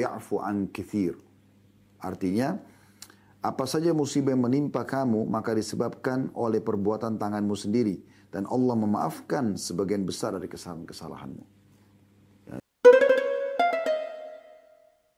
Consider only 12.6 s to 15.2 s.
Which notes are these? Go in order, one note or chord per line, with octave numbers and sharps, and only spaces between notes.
B4
C5
C#5
C5
C#5
F5
E5
D#5